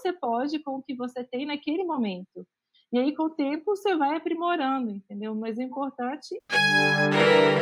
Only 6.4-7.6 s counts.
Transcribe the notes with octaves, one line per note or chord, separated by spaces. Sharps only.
D3 G3 G#5
E3 A#4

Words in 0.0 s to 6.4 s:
você pode com o que você tem naquele momento. E aí, com o tempo, você vai aprimorando, entendeu? Mas o importante